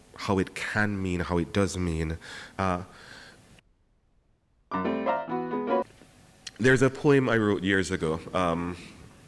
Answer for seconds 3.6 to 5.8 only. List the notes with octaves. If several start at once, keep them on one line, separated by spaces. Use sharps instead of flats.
F#2 D6
G3 A3 C4
C5 D5 E5 F5 A#5
E3 B3 F#4
G#3 B3
A#3 C#4 F4 F#4 B4 C#5